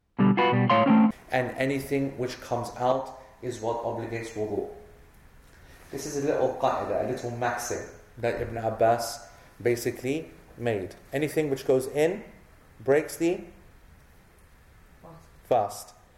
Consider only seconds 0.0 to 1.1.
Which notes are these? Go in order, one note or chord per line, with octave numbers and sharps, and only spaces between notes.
B2 D3 G3
F4 F#4 B4
B2 G3
A2 C#5 F5 C6
A3 A#3 C4 C#4